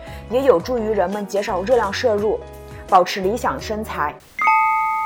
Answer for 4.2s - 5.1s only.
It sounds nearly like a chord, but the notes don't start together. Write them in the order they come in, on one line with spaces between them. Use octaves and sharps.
C7 D#6 C#7 A5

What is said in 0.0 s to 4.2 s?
也有助于人们减少热量摄入，保持理想身材。